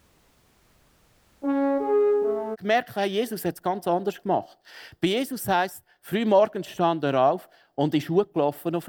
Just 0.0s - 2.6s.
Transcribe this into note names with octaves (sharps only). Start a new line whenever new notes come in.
C#4
G#4
A3